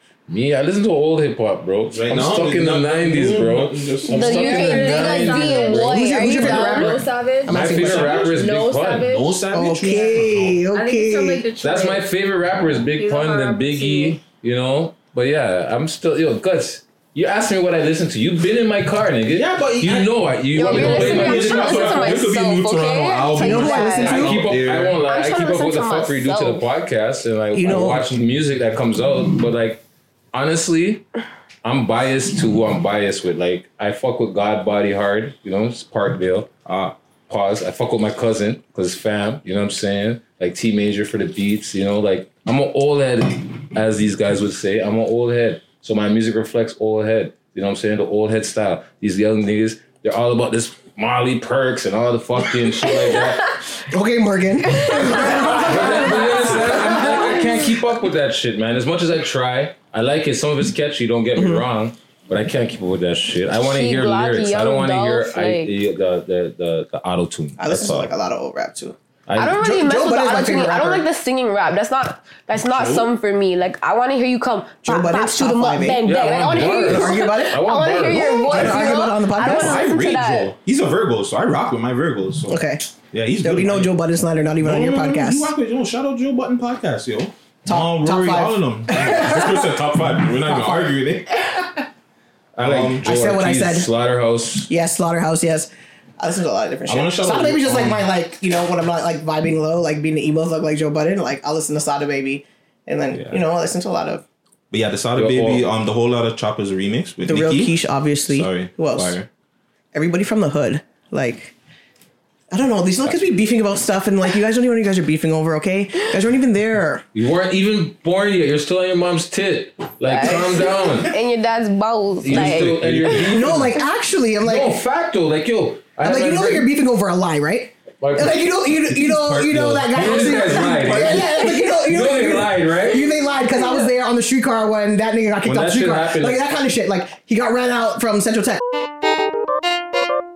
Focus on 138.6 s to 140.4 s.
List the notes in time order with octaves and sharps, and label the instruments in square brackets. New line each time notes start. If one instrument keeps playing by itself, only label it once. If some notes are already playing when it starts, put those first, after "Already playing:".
Already playing: [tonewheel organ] B4
[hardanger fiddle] D4
[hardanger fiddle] D#4 [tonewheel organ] G4 A4
[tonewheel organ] G4 A4
G#4 A#4
C5 D5
[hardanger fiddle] F4
[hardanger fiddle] F4 [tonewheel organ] B4 C#5
[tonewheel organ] C5 D5